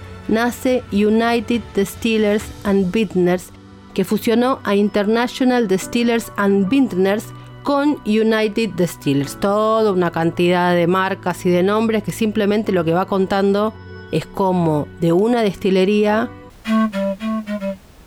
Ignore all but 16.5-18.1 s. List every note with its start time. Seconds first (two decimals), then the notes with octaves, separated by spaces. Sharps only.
16.65 A3
16.93 G3
17.20 A3
17.46 G#3
17.60 G3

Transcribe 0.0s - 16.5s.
nace United Distillers and Vintners, que fusionó a International Distillers and Vintners con United Distillers. Toda una cantidad de marcas y de nombres que simplemente lo que va contando es como de una destilería